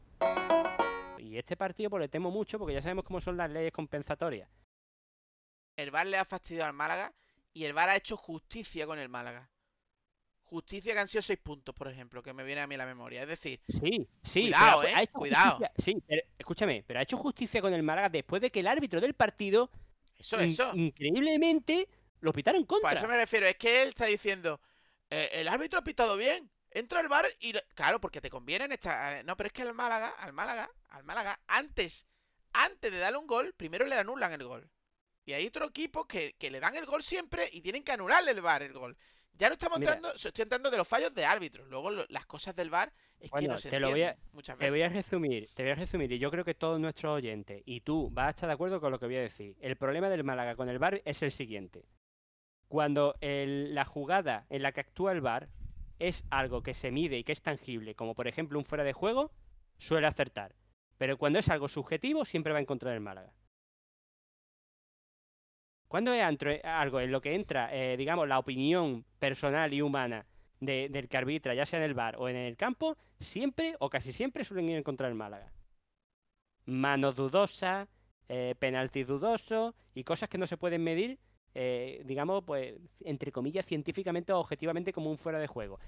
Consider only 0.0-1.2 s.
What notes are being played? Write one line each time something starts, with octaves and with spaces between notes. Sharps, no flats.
F#3 C#4 E5
F#4
E4
F#4
F#3 C#4 A#4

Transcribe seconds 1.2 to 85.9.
Y este partido pues le temo mucho porque ya sabemos cómo son las leyes compensatorias. El VAR le ha fastidiado al Málaga y el VAR ha hecho justicia con el Málaga. Justicia que han sido 6 puntos, por ejemplo, que me viene a mí a la memoria. Es decir, Sí, sí. Cuidado, pero eh, ha hecho cuidado. justicia- Sí, pero escúchame, pero ha hecho justicia con el Málaga después de que el árbitro del partido eso, in- eso. increíblemente lo pitaron contra. eso me refiero, es que él está diciendo, "Eh, el árbitro ha pitado bien, entra al bar y... lo-". Claro, porque te conviene en esta... eh, No, pero es que al Málaga, al Málaga, al Málaga, antes, antes de darle un gol, primero le anulan el gol. Y hay otro equipo que, que le dan el gol siempre y tienen que anularle el bar el gol. Ya no estamos Mira. entrando, estoy entrando de los fallos de árbitros. Luego lo- las cosas del VAR es que no se te lo voy a- muchas Te veces. voy a resumir, te voy a resumir, y yo creo que todos nuestros oyentes y tú vas a estar de acuerdo con lo que voy a decir. El problema del Málaga con el VAR es el siguiente. Cuando el- la jugada en la que actúa el VAR es algo que se mide y que es tangible, como por ejemplo un fuera de juego, suele acertar. Pero cuando es algo subjetivo, siempre va en contra del Málaga. Cuando es algo en lo que entra, eh, digamos, la opinión personal y humana de- del que arbitra, ya sea en el bar o en el campo, siempre o casi siempre suelen ir en contra del Málaga. Manos dudosas, eh, penaltis dudosos y cosas que no se pueden medir, eh, digamos, pues, entre comillas, científicamente o objetivamente como un fuera de juego.